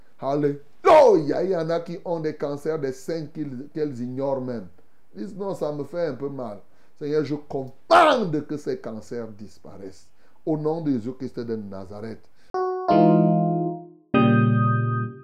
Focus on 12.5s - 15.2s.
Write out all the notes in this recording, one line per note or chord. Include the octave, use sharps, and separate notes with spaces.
F#4
E3 G#3 D#4 F4
A#2 C#3 G3 D#6 G6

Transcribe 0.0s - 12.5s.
Alléluia, il y en a qui ont des cancers des seins qu'elles ignorent même. Ils disent, non, ça me fait un peu mal. Seigneur, je commande que ces cancers disparaissent. Au nom de Jésus-Christ de Nazareth,